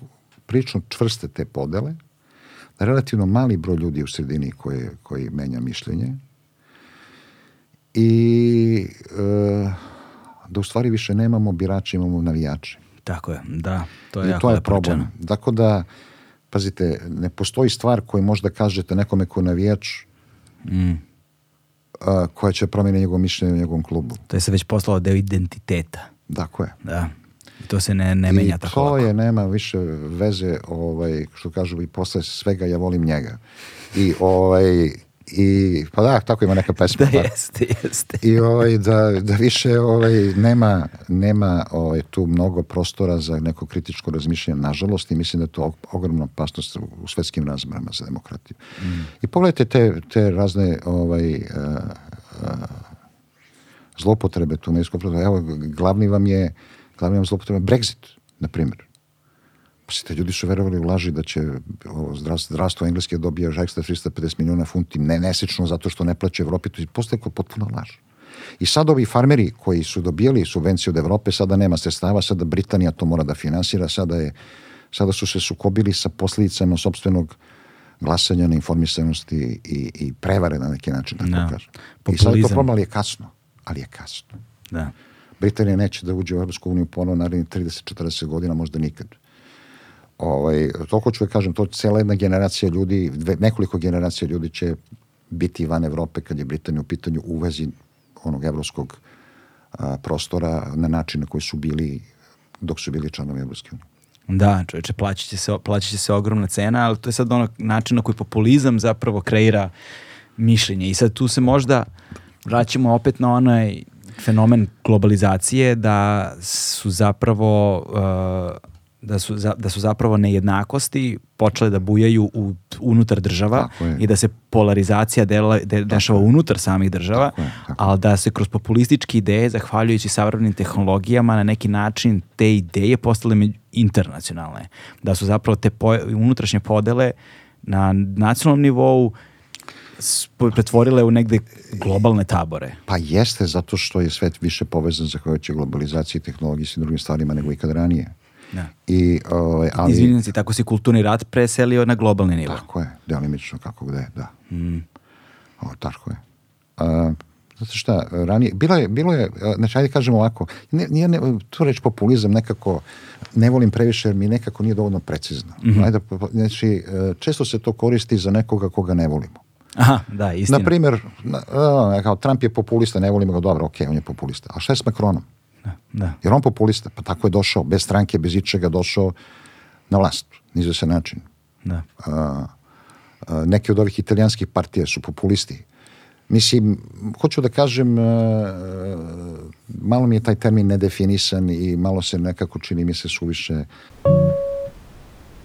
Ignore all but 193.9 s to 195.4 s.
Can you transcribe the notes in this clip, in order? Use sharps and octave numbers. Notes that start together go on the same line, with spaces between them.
F#2 D3 F3 C#5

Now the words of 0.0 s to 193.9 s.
prilično čvrste te podele, relativno mali broj ljudi u sredini koji, koji menja mišljenje i e, da u stvari više nemamo birače, imamo navijače. Tako je, da, to je I jako to je problem. Tako da, pazite, ne postoji stvar koju možda kažete nekome ko navijač Mm. a, koja će promijeniti njegovo mišljenje u njegovom klubu. To je se već poslalo deo identiteta. Tako je. Da. To se ne, ne menja I tako to lako. je, nema više veze, ovaj, što kažu i posle svega ja volim njega. I, ovaj, i pa da, tako ima neka pesma. Da, jeste, jeste. I ovaj, da, da više ovaj, nema, nema ovaj, tu mnogo prostora za neko kritičko razmišljanje, nažalost, i mislim da je to ogromna opasnost u, svetskim razmerama za demokratiju. I pogledajte te, te razne ovaj, uh, uh, zlopotrebe tu medijskog prostora. Evo, glavni vam je, glavni vam zlopotreba Brexit, na primjer. Pazite, ljudi su verovali u laži da će ovo, zdravstvo, zdravstvo engleske dobije ekstra 350 miliona funti ne nesečno zato što ne plaće Evropi, to je postaje kao potpuna laž. I sad ovi farmeri koji su dobijali subvenciju od Evrope, sada nema sredstava, sada Britanija to mora da finansira, sada, je, sada su se sukobili sa posljedicama sobstvenog glasanja na informisanosti i, i prevare na neki način, tako Da. kažem. I sad je to problem, ali je kasno. Ali je kasno. Da. Britanija neće da uđe u Europsku uniju ponovo narednih 30-40 godina, možda nikad. Ovaj, toliko ću da kažem, to cijela jedna generacija ljudi, dve, nekoliko generacija ljudi će biti van Evrope kad je Britanija u pitanju u vezi onog evropskog a, prostora na način na koji su bili dok su bili članovi Evropske unije. Da, čovječe, plaćat će, se, plaćat će se ogromna cena, ali to je sad ono način na koji populizam zapravo kreira mišljenje. I sad tu se možda vraćamo opet na onaj fenomen globalizacije da su zapravo uh, da su, za- da su zapravo nejednakosti počele da bujaju u, unutar država je. i da se polarizacija dela, de, dešava unutar samih država, Tako je, tako ali da se kroz populističke ideje, zahvaljujući savremenim tehnologijama, na neki način te ideje postale internacionalne. Da su zapravo te po- unutrašnje podele na nacionalnom nivou s- pretvorile u negde globalne tabore. Pa jeste zato što je svet više povezan zahvaljujući globalizaciji, tehnologiji i svim drugim stvarima nego ikad ranije. Da. I, ovaj, ali, Izvinjam se, tako se kulturni rat preselio na globalni nivo. Tako je, delimično kako gde, da. Mm. O, tako je. A, znate šta, ranije, bilo je, bilo je, znači ajde kažemo ovako, ne, nije, ne, tu reći populizam nekako, ne volim previše jer mi nekako nije dovoljno precizno. Ajde, po- po- znači, e, često se to koristi za nekoga koga ne volimo. Aha, da, istina. Na primjer, na- kao Trump je populista, ne volimo ga, dobro, ok, on je populista. A šta je s Macronom? Da, da. Jer on populista, pa tako je došao, bez stranke, bez ičega došao na vlast, nizu se način. da. a, a, neke od ovih italijanskih partija su populisti. Mislim, hoću da kažem, a, malo mi je taj termin nedefinisan i malo se nekako čini mi se suviše